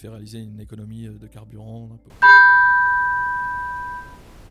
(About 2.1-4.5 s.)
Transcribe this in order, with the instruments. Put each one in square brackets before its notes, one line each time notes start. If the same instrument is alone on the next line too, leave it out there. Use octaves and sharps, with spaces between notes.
[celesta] B5 G6